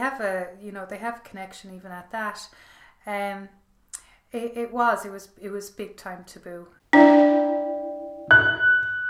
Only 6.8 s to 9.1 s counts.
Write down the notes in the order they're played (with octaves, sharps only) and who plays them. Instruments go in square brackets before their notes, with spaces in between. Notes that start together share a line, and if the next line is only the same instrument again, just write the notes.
[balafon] D4 [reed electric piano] E4 D5 G5
[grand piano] F#6